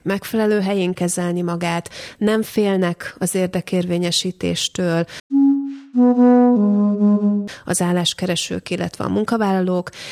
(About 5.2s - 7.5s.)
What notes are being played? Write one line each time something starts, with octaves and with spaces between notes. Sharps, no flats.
C#4
B3
B3
G#3
G#3
G#3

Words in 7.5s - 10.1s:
az álláskeresők, illetve a munkavállalók,